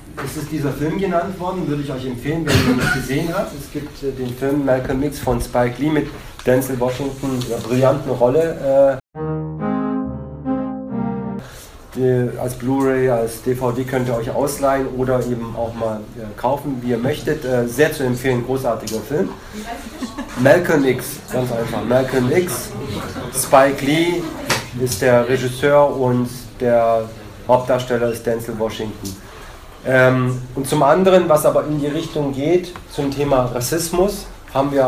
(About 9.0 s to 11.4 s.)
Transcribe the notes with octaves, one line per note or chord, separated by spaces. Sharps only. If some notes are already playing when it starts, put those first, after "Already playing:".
D#2 D#3
G#3 C4
D2 C3
G#3 C4
D2 C3 G3 A#3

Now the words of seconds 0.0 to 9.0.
es ist dieser Film genannt worden, würde ich euch empfehlen, wenn ihr ihn nicht gesehen habt. Es gibt äh, den Film Malcolm X von Spike Lee mit Denzel Washington, einer brillanten Rolle.